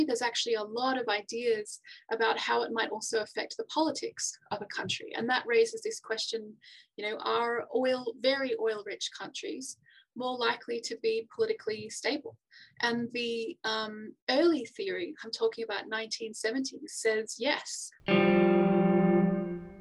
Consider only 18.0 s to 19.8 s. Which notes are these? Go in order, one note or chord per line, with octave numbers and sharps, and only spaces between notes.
F3 G3